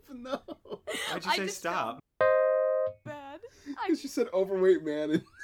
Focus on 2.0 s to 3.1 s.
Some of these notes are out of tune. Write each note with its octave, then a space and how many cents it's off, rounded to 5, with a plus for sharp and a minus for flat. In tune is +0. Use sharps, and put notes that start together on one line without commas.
C5 +0 D#5 +0